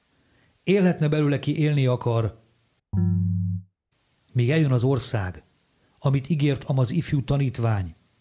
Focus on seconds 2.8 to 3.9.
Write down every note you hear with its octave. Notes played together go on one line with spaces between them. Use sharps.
G2 F3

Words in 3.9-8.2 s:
míg eljön az ország, amit ígért amaz ifjú tanítvány,